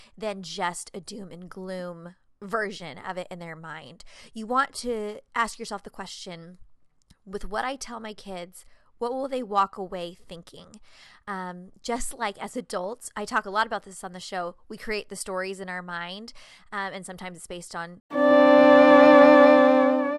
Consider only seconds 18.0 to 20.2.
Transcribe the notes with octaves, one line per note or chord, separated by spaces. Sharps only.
C4 D4 D5